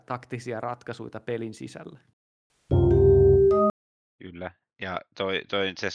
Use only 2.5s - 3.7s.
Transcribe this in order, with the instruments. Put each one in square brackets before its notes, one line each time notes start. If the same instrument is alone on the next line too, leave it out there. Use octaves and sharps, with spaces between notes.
[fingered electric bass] C#2 F#2 C3 [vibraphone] F4
[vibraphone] G4
G#3 D#5 D#6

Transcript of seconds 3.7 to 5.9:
Kyllä. Ja toi, toi